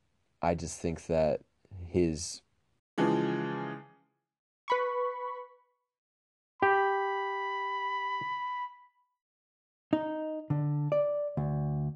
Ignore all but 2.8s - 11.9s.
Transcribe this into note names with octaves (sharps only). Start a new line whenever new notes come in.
C#3 E3 F3 G#3
B4 B5 C#6
G4 B5
D#4
D3
D5
D2